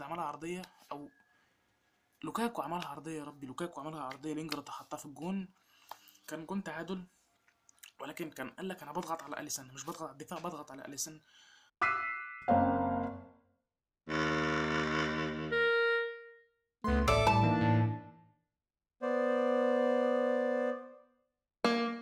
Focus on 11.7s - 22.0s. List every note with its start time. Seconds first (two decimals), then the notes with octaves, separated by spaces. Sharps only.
11.81 D6 E6 F#6 B6 C7 D#7
12.48 F#1 A#3 C4 F5
14.09 D#2
15.52 A#4
16.84 C#2 A3 B3 C6
17.08 A1 A4 D5 E5 D6
17.27 A2 G3 E4 A5
17.43 E3 A#3 D4 D#4
17.61 A2
19.02 B3 C5 D5
21.64 A#3